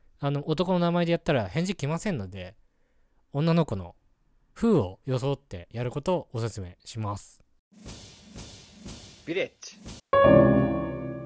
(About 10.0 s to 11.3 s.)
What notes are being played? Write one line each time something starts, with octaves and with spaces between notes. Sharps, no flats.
C#5
C#2 C3 E3 D5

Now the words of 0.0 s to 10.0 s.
あの、男の名前でやったら返事来ませんので、女の子の風を装ってやることをお勧めします。ビレッジ